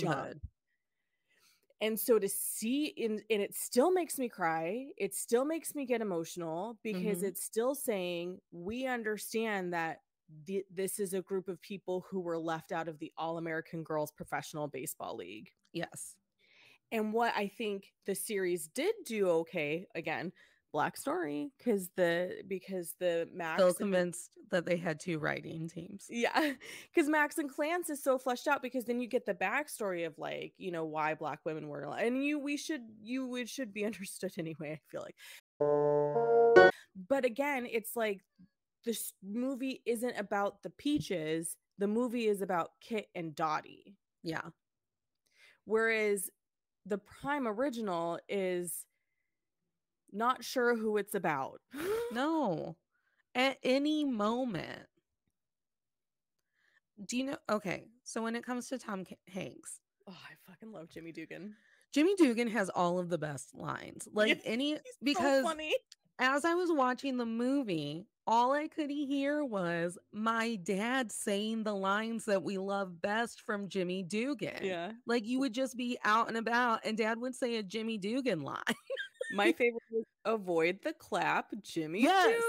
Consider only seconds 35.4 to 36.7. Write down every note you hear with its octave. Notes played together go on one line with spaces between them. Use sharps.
D3
A#3
F#3 F#4